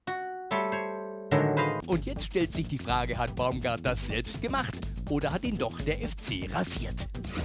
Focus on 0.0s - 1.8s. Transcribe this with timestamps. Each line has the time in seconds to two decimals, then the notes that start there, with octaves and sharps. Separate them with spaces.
0.07 F#4
0.51 G3 A3 A4 C#5 A5 C6
0.72 C5 C#5
1.31 A2 D3 D#3 F#3 G#3
1.57 B4 C5 D#5 F5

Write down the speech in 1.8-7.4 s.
Und jetzt stellt sich die Frage, hat Baumgart das selbst gemacht oder hat ihn doch der FC rasiert?